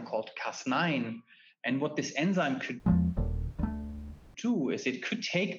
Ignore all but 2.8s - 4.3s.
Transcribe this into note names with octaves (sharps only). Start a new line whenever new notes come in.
E2 F3 G#3
D#1 D#2 D3
D2 A3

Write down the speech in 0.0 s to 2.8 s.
called cas9 and what this enzyme could